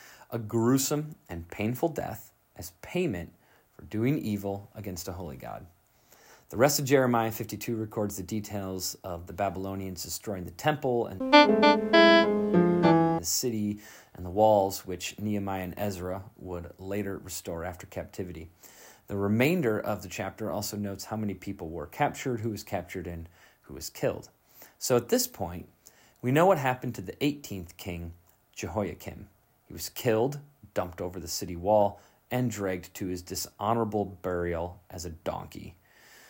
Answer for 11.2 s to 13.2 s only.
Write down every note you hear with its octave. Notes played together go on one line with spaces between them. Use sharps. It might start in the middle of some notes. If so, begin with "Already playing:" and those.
Already playing: C4
D4
G#3
A3
D4
G#3 E4
G#3
F3
E3 D4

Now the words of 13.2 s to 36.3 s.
the city and the walls, which Nehemiah and Ezra would later restore after captivity. The remainder of the chapter also notes how many people were captured, who was captured, and who was killed. So at this point, we know what happened to the 18th king, Jehoiakim. He was killed, dumped over the city wall, and dragged to his dishonorable burial as a donkey.